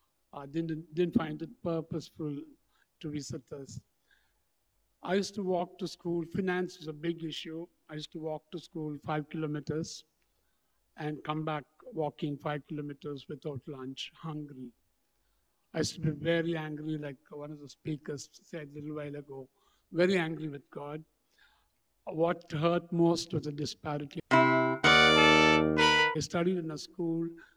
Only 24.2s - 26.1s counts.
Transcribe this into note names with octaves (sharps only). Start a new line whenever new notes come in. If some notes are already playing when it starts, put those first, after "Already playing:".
C3 E4
D#2 D#3 D5 F#5
A4
A#4 B4 B5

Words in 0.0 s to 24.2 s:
uh, didn't, didn't find it purposeful to visit us. I used to walk to school. Finance was a big issue. I used to walk to school five kilometers and come back walking five kilometers without lunch, hungry. I used to be very angry, like one of the speakers said a little while ago, very angry with God. What hurt most was the disparity.